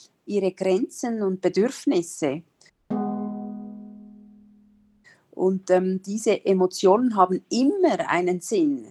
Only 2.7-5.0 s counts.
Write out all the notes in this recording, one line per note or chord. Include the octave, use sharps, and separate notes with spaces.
G#3 B3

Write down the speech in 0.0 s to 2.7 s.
ihre Grenzen und Bedürfnisse.